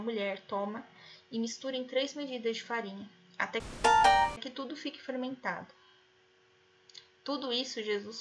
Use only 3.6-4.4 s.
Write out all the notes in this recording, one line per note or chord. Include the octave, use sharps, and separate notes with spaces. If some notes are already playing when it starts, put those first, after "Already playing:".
A#4 F5 A5
D5 G5 A#5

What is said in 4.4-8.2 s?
que tudo fique fermentado. Tudo isso Jesus